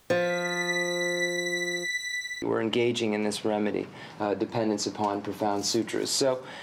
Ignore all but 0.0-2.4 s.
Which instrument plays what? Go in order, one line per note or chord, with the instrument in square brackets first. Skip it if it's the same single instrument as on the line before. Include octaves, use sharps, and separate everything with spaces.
[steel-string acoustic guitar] F3 [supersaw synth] B6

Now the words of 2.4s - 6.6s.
We're engaging in this remedy, uh, dependence upon profound sutras. So,